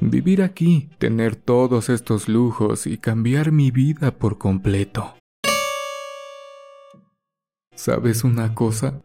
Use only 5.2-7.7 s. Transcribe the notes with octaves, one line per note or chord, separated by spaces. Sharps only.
C#5 D5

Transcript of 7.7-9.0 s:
¿Sabes una cosa?